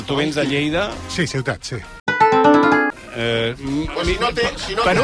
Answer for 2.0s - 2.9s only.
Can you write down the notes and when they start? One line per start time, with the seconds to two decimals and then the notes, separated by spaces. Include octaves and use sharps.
2.08 B4
2.20 A4
2.32 C4
2.44 D4
2.54 E4
2.63 F4
2.72 G#4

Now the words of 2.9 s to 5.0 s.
Eh, Pues si no té, si no per té...